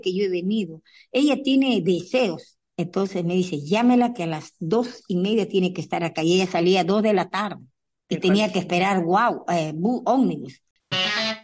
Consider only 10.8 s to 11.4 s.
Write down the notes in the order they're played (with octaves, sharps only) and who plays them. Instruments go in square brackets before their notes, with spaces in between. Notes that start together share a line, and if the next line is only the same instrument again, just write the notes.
[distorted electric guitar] F#3
G#3
A3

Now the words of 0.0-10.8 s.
que yo he venido. Ella tiene deseos. Entonces me dice, llámela que a las dos y media tiene que estar acá. Y ella salía a dos de la tarde y tenía que esperar wow, eh, bu- ómnibus.